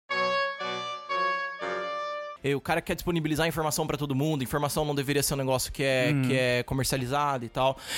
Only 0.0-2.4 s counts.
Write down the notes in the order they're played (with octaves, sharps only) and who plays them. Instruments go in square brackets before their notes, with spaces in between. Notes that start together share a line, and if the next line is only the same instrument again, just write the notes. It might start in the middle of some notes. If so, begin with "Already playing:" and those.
[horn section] B2 F#3 C#5
B2 F#3 D5
F#2 F3 C#5
F#2 C#3 F3 D5